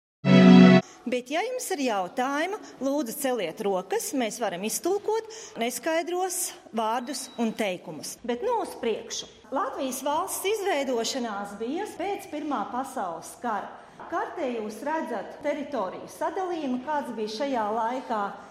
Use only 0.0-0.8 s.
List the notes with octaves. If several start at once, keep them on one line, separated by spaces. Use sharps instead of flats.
C#3 F#3 B3 E5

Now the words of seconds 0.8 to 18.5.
bet, ja jums ir jautājumi, lūdzu celiet rokas, mēs varam iztulkot neskaidros vārdus un teikumus. Bet nu uz priekšu. Latvijas valsts izveidošanās bija pēc Pirmā pasaules kara. Kartē jūs redzat teritoriju sadalījumu, kāds bija šajā laikā.